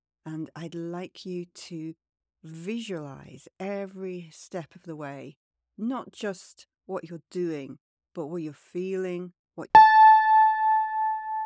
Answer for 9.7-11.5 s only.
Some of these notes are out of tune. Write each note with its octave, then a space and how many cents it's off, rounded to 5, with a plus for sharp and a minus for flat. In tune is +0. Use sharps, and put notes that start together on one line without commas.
A5 -15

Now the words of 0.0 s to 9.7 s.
And I'd like you to visualize every step of the way, not just what you're doing, but what you're feeling, what